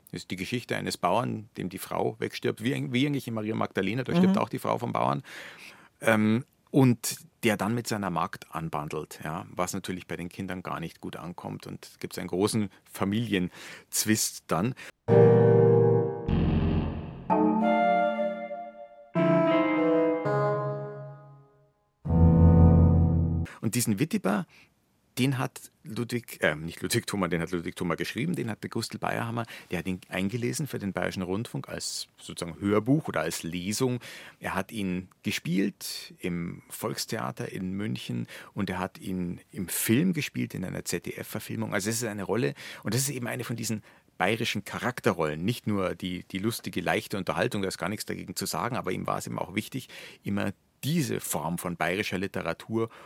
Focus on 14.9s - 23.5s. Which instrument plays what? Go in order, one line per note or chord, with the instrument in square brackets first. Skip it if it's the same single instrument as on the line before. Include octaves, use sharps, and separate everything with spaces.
[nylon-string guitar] A#2 C#3 E3 G3 B3
[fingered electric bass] F1 D#2
[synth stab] F#3 A3 D#4 [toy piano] G#5 A5
[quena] D5 [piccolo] F5
[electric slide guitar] D3 F3 [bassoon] E4
[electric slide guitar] D#4 C5
[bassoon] E3
[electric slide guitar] C#3 [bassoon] G#3
[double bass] F1 E2